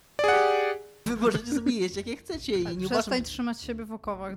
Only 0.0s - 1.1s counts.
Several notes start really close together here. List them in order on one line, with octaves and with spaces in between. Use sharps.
D5 G#4 F#5 G4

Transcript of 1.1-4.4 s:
Wy możecie sobie jeść jakie chcecie i nie Przestań uważam, trzymać siebie w okowach.